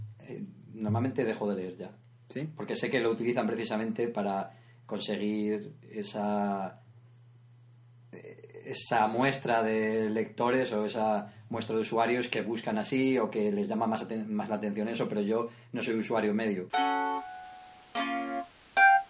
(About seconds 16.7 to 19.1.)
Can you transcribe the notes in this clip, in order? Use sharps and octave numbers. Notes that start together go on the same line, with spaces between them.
C#4 F#4 A4 F#5 G#5
A#3 C#4 F4
F5 G5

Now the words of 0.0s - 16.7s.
eh, normalmente dejo de leer ya. ¿Sí? Porque sé que lo utilizan precisamente para conseguir esa esa muestra de lectores o esa muestra de usuarios que buscan así o que les llama más, más la atención eso, pero yo no soy usuario medio.